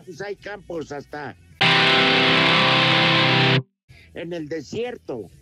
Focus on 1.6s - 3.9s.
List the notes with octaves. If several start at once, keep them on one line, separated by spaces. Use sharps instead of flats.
C3 E3